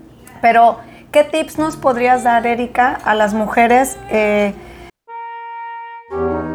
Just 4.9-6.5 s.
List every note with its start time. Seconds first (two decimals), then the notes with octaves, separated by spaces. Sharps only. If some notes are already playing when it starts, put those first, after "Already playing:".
5.09 A#4
6.11 E2 C#4 G4
6.30 D#4